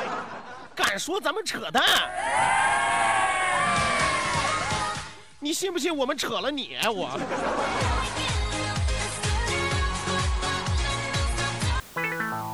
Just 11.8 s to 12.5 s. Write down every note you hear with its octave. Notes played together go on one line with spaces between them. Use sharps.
E3 B4
A4
B4
A3
A2